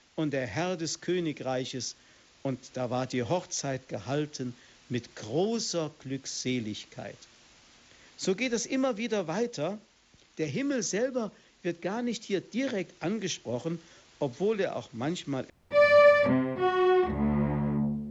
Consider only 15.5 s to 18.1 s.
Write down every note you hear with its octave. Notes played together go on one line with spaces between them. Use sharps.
D5
C3
F#4
D2